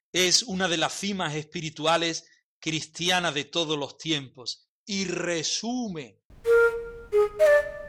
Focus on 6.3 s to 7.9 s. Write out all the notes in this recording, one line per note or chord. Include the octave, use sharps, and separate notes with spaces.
A#4
G#4
D#5
D5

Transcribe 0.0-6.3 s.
es una de las cimas espirituales cristianas de todos los tiempos y resume